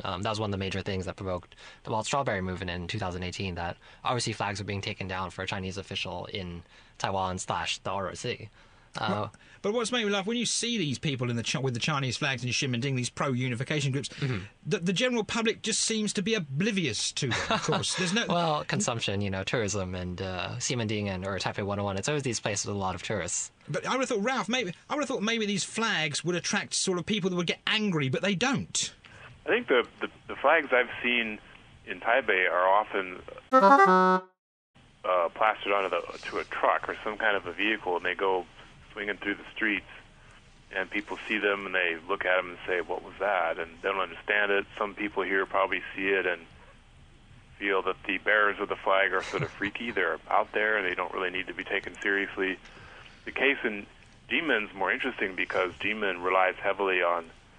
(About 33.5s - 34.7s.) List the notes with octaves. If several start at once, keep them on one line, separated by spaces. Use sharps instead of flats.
C4
G3
C#4
G4
F#3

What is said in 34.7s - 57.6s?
uh, plastered onto the to a truck or some kind of a vehicle, and they go swinging through the streets, and people see them and they look at them and say, "What was that?" and they don't understand it. Some people here probably see it and feel that the bearers of the flag are sort of freaky. They're out there. They don't really need to be taken seriously. The case in Jinmen's more interesting because Jinmen relies heavily on